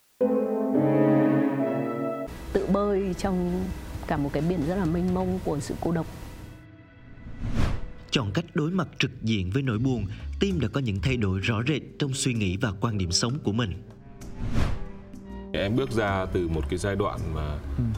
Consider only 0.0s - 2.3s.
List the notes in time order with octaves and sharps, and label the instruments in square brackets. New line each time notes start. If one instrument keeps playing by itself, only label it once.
[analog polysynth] G#3 A3 C4 [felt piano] B4
[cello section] C#3 [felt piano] D4 G#4 [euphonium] D#4
[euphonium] A#2 [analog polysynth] E5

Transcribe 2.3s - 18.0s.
tự bơi trong cả một cái biển rất là mênh mông của sự cô độc Chọn cách đối mặt trực diện với nỗi buồn, Tim đã có những thay đổi rõ rệt trong suy nghĩ và quan điểm sống của mình. em bước ra từ một cái giai đoạn mà Ừ.